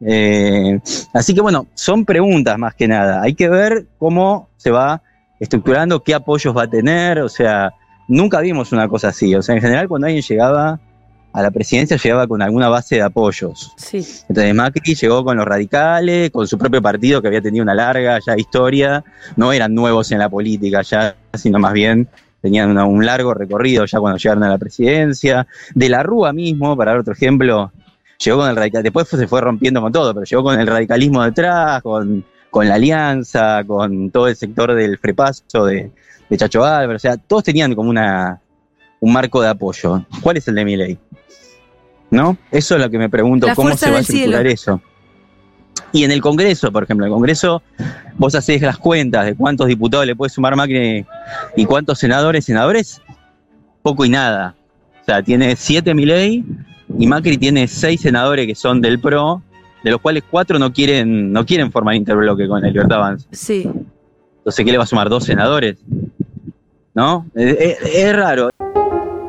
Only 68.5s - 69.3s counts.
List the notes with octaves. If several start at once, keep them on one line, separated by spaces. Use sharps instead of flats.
G4
G#4
F4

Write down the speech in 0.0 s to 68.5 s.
Eh, así que bueno, son preguntas más que nada. Hay que ver cómo se va estructurando, qué apoyos va a tener. O sea, nunca vimos una cosa así. O sea, en general, cuando alguien llegaba a la presidencia, llegaba con alguna base de apoyos. Sí. Entonces Macri llegó con los radicales, con su propio partido que había tenido una larga ya historia, no eran nuevos en la política ya, sino más bien tenían una- un largo recorrido ya cuando llegaron a la presidencia. De la Rúa mismo, para dar otro ejemplo, llegó con el radical, después se fue rompiendo con todo, pero llegó con el radicalismo detrás, con, con la alianza, con todo el sector del frepaso de, de Chacho Álvarez, o sea, todos tenían como una un marco de apoyo. ¿Cuál es el de mi ley? ¿No? Eso es lo que me pregunto, La ¿cómo se va a del cielo. estructurar eso? Y en el Congreso, por ejemplo, en el Congreso vos hacés las cuentas de cuántos diputados le puede sumar Macri y cuántos senadores, senadores, poco y nada. O sea, tiene siete Milei y Macri tiene seis senadores que son del PRO, de los cuales cuatro no quieren, no quieren formar interbloque con el Libertad Avanza. Sí. Entonces, ¿qué le va a sumar? ¿Dos senadores? ¿No? Es, es- es raro.